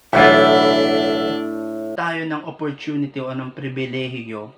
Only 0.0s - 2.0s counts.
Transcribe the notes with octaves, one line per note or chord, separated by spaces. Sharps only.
B1 A2 E3 D4 F4 E5 F#5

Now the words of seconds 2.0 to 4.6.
tayo ng opportunity o ng pribilehiyo